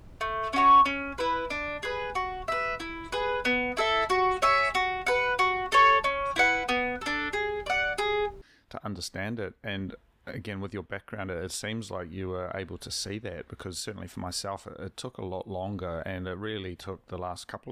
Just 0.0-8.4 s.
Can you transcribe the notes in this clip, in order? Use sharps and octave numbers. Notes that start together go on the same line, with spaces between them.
A3
C#4 F#4 C#5
C#4
E4 B4
D4
G#4 B4
F#4
B4 E5
E4
G#4 B4
B3
E4 A4 E5
F#4
C#5 E5 G#5
F#4
B4 F#5
F#4
A4 C#5
C#4
E4 B4 F#5
B3
D4 A4
G#4
D5 F#5
G#4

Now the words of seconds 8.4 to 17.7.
to understand it. And again, with your background, it seems like you were able to see that because certainly for myself, it, it, took a lot longer and it really took the last couple